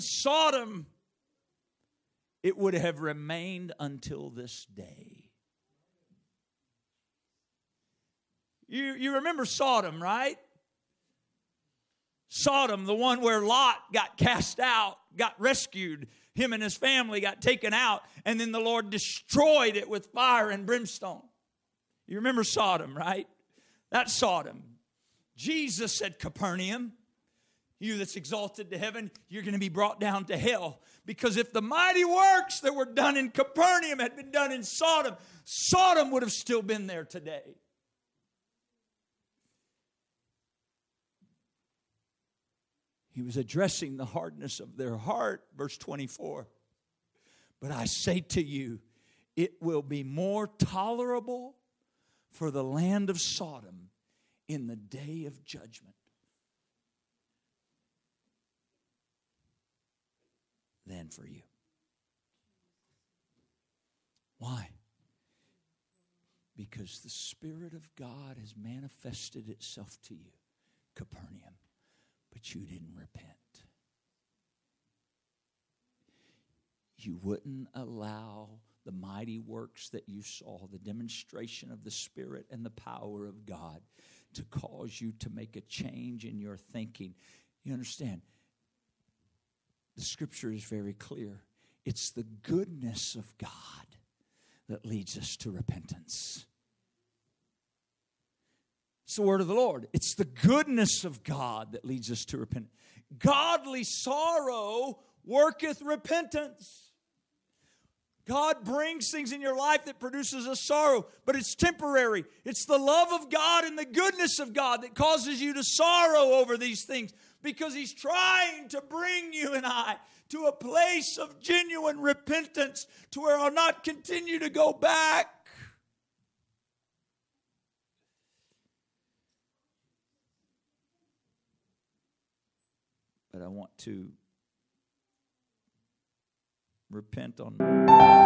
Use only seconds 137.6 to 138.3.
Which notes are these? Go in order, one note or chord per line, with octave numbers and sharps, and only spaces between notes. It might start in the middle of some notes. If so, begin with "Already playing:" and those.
Already playing: C3 E3 G3
A5
G5